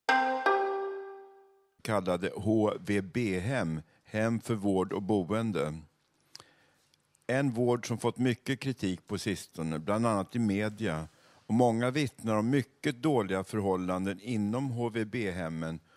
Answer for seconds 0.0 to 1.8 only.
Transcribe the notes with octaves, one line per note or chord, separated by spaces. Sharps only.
C4 C5 A#5
G4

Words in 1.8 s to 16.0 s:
kallade HVB-hem, hem för vård och boende. En vård som fått mycket kritik på sistone, bland annat i media. Och många vittnar om mycket dåliga förhållanden inom HVB-hemmen